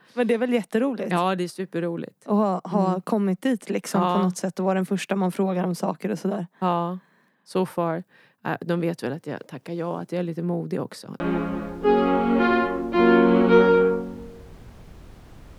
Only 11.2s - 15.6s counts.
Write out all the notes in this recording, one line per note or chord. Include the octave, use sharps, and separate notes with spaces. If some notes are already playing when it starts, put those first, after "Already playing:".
Already playing: F3 G#3 C#4
F#3 A#3 C#4 G#4
F4
F#3 A#3 C#4 F4
A#4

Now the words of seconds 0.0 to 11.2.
Men det är väl jätteroligt? Ja det är superroligt. Att ha, ha kommit dit liksom Ja. på något sätt och vara den första man frågar om saker och sådär. Ja, so far. Äh, De vet väl att jag tackar ja, att jag är lite modig också.